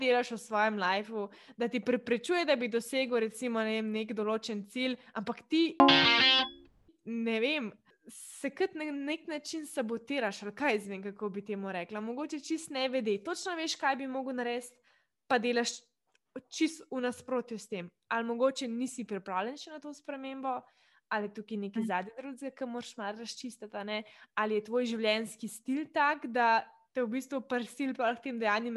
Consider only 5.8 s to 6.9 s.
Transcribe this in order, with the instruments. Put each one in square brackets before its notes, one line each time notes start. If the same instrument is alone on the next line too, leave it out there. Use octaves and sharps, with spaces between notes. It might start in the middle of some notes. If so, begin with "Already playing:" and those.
Already playing: [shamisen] C#4 F4
[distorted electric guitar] D#3
A#3
C4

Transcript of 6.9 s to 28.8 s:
ne vem. Se kot na nek način sabotiraš, ali kaj zvem, kako bi temu rekla. Mogoče čist ne vedi, točno veš, kaj bi mogel narediti, pa delaš čist v nasprotju s tem. Ali mogoče nisi pripravljen še na to spremembo, ali tukaj neki hm. zadnji drugega, ki moraš malo razčistiti, ali je tvoj življenjski stil tak, da te v bistvu prisil pa k tem dejanjem,